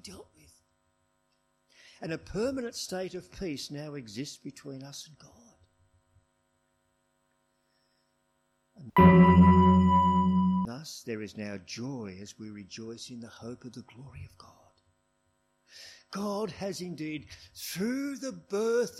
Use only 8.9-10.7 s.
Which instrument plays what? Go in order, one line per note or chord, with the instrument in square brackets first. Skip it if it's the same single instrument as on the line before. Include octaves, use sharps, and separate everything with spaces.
[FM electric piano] F2 F#3 B5